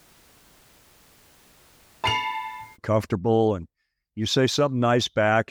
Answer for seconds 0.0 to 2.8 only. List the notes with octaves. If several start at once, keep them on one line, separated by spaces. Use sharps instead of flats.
A5 B5 C7 C#7 F7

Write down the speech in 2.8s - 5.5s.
comfortable. And you say something nice back,